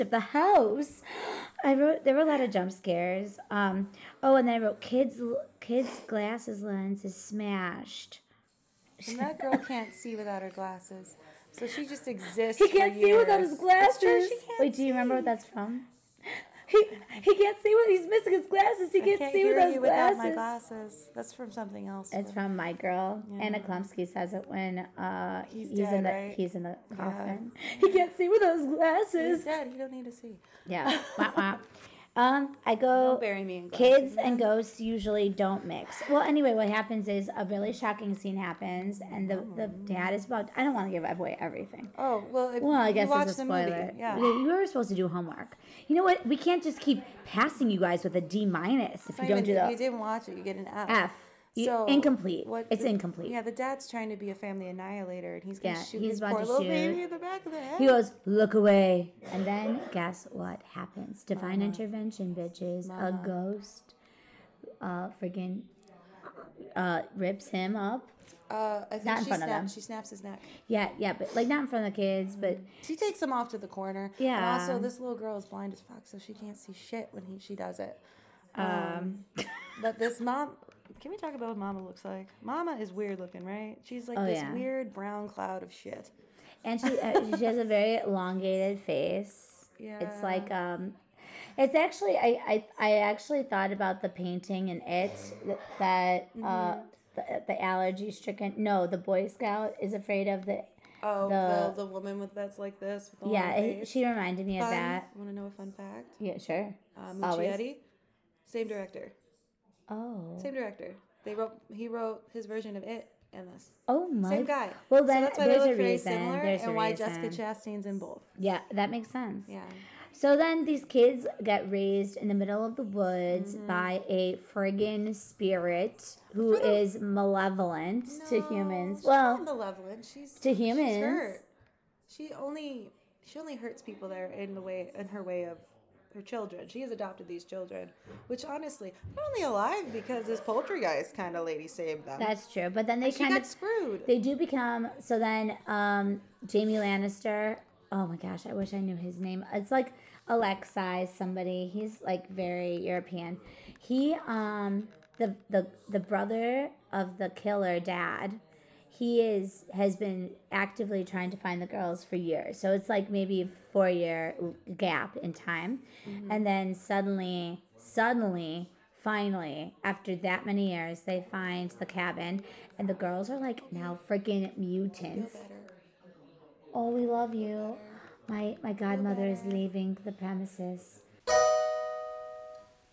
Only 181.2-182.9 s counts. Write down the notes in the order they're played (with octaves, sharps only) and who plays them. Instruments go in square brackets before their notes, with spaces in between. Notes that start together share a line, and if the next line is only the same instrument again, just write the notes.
[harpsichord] B4 D#5 F#5